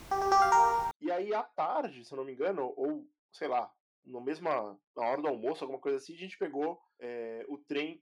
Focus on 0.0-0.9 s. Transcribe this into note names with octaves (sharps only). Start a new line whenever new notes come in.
G4
G4
G4
F5
A#4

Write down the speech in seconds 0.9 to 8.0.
E aí à tarde, se eu não me engano, ou sei lá, no mesma na hora do almoço, alguma coisa assim, a gente pegou é, o trem